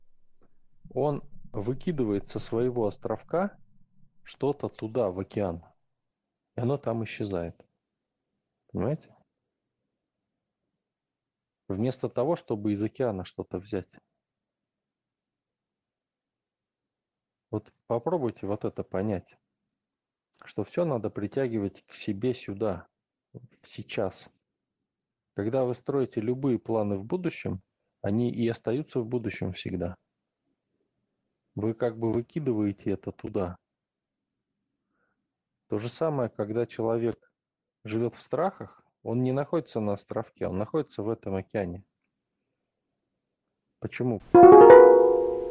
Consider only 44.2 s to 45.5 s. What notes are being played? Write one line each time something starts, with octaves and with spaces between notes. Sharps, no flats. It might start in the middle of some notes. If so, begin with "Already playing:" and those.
F4
F#4
G#4
A#4
B4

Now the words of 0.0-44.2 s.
он выкидывает со своего островка что-то туда, в океан. И оно там исчезает. Понимаете? Вместо того, чтобы из океана что-то взять. Вот попробуйте вот это понять, что все надо притягивать к себе сюда, сейчас. Когда вы строите любые планы в будущем, они и остаются в будущем всегда. Вы как бы выкидываете это туда. То же самое, когда человек живет в страхах, он не находится на островке, он находится в этом океане. Почему?